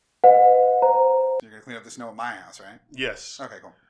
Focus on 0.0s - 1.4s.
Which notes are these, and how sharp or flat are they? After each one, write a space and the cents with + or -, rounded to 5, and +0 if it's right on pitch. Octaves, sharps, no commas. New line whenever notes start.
B4 +30 D#5 +5 F#5 -35
C5 +0 A#5 +0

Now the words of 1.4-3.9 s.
You're gonna clean up the snow at my house, right? Yes. Okay, cool.